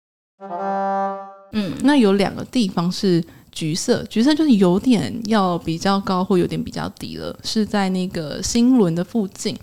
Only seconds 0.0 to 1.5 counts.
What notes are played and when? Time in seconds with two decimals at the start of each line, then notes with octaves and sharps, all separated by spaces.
0.40 G3
0.49 F3
0.57 G3